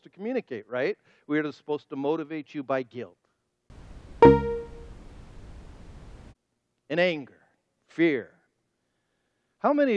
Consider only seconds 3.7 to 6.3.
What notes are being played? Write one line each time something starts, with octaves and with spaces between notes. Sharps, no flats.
C#2 A#4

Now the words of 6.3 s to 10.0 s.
and anger, fear. How many